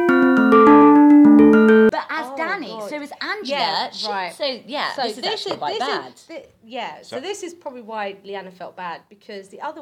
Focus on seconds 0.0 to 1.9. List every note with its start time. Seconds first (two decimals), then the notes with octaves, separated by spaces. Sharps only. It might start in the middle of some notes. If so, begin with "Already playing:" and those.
Already playing: F4
0.09 C4 F6
0.22 C4
0.37 A3 F6
0.52 A4 D6
0.67 D4 A5
0.82 D4
0.96 D4
1.10 D4
1.25 A3
1.39 A4
1.53 A3 F6
1.69 A4 G6